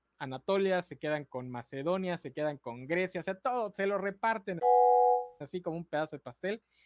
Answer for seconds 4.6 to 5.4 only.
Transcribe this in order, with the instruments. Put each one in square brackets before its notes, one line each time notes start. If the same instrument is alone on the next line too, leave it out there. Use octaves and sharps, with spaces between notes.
[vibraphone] B4 F#5 G#5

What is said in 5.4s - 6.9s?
así como un pedazo de pastel,